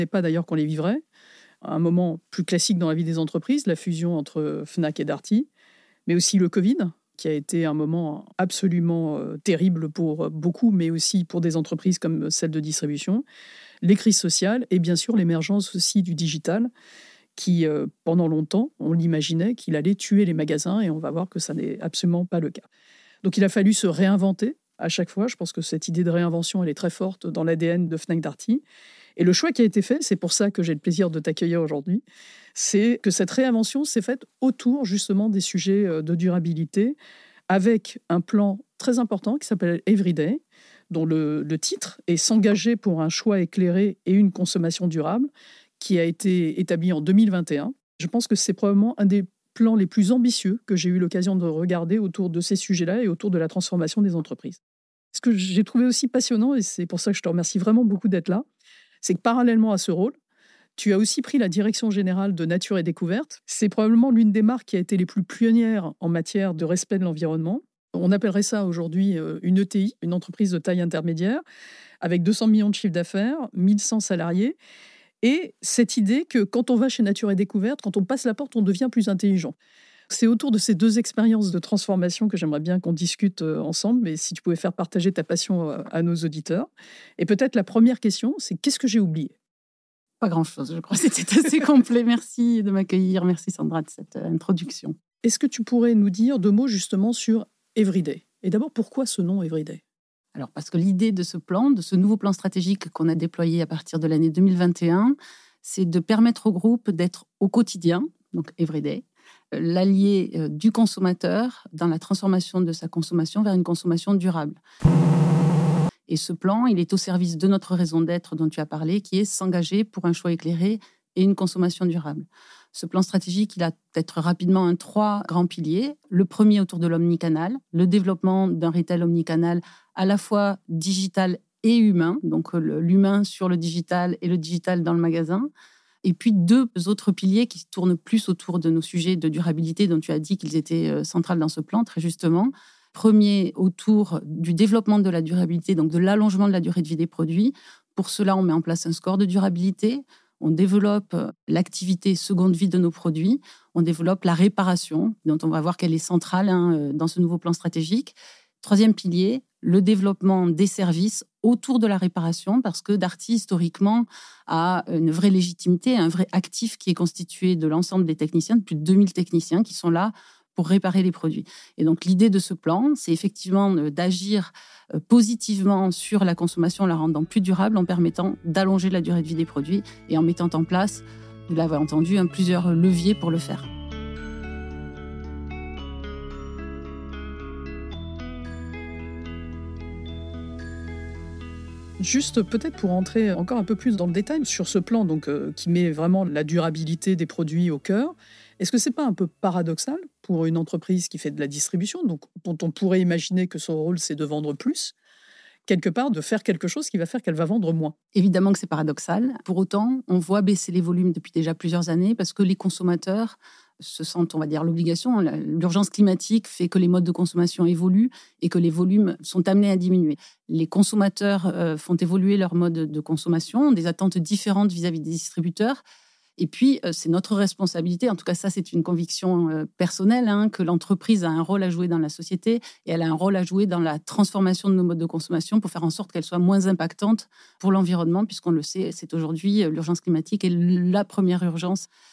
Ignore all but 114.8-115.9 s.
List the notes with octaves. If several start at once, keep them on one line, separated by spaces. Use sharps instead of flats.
D3 D#3 F3 C4